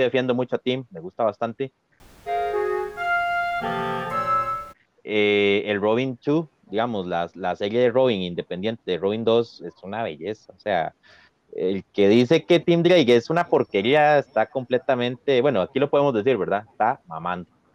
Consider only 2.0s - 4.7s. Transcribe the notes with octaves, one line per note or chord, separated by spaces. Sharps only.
G#4 A#4 C5 F5
F#4 G#4
F5 F6
C3 E3 F3 A#3 G4 A4
A#2 C#5 C6 E6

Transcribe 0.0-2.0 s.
defiendo mucho a Tim, me gusta bastante.